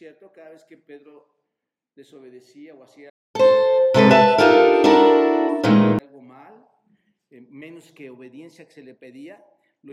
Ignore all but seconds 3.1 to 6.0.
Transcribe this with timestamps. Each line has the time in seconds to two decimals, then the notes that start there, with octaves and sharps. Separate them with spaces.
3.35 A4 C5
3.94 C3 G#3 A4 B4
4.10 B4 E5 A5
4.38 D4 D#4 F4 G4 A4 A#4
4.84 D4 E4 F#4 A4 A#4
5.63 A#2 D#3 E3 G#3 A3